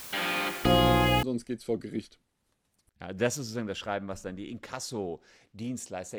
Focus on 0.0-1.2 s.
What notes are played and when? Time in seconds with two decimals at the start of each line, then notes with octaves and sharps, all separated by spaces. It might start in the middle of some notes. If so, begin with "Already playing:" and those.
0.13 G2 F3
0.65 B1 F3 G#4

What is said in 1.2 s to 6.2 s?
sonst geht es vor Gericht. Ja, das ist sozusagen das Schreiben, was dann die Inkasso-Dienstleister